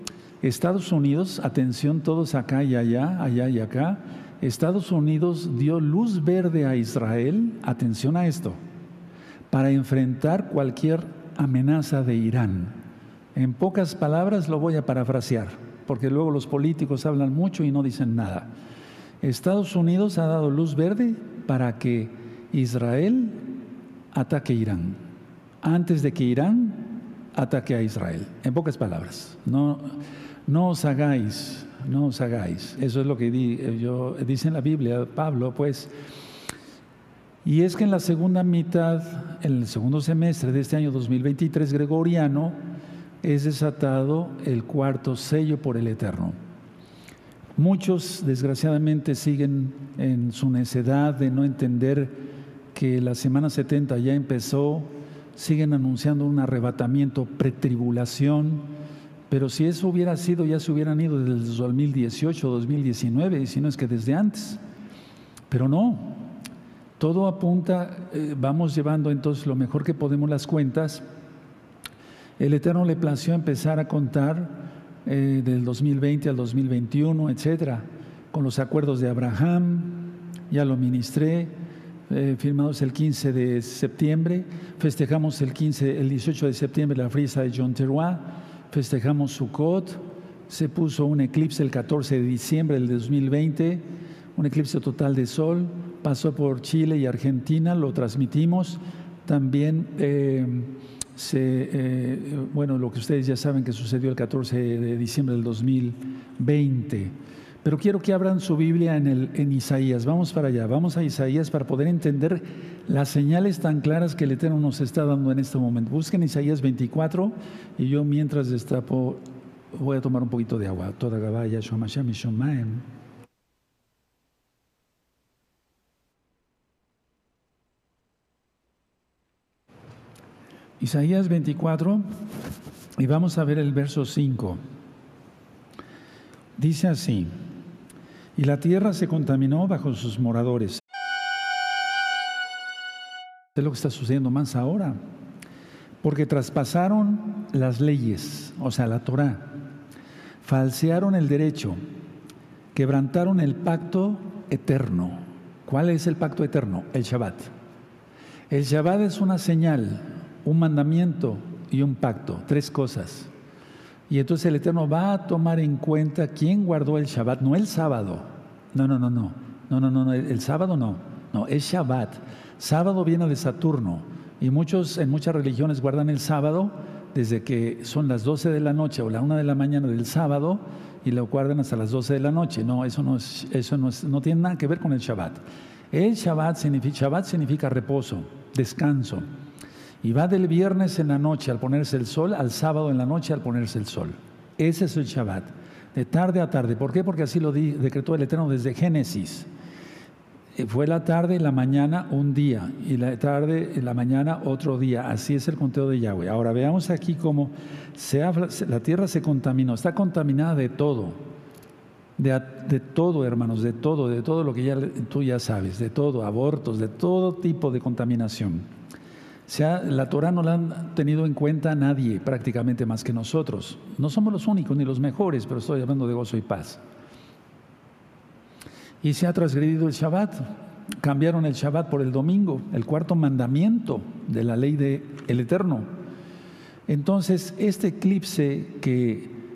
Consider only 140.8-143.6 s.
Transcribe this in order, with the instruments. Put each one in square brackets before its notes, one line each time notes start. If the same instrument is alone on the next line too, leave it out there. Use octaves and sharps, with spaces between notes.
[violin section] F#5 F#6 [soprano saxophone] G5